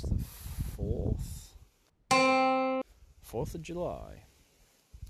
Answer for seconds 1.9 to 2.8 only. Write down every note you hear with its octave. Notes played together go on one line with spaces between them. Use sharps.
C4